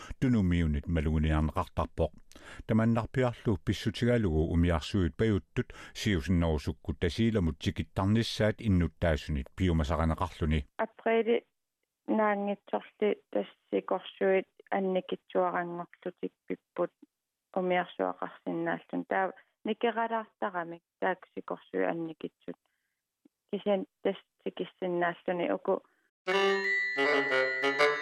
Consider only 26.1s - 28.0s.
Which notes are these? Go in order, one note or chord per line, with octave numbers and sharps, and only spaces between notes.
F#3
G3 A6
A#6
B6
C#3 B6
D3
C#3
C3 A#6
C#3 A6
D3 G#6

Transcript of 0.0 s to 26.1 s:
тунумиунит малугуниарнеқартарпоқ таманнарпиарлу писсутигалугу умиарсуит паюттут сиусиннерусукку тасииламут тикиттарниссаат иннуттаасунит пиумасаранеқарлуни апрели наангитсорли тассикорсуит анникитсуарангорлутик пиппут умиарсуақарсинааллун таа никералаартарамик тааксикорсуи анникитсут кисиан тассикиссиннааллуни уку